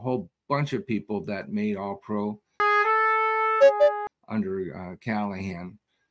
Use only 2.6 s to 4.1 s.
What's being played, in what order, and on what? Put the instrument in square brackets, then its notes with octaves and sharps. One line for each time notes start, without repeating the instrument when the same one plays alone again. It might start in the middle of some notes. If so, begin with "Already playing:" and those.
Already playing: [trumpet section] G#4
A4
[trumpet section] G#4 [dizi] C#5
[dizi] D5